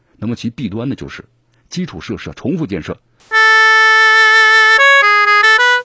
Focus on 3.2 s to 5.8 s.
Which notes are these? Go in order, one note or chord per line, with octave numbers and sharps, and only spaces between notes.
A4
C#5
G#4
G#4
A4
B4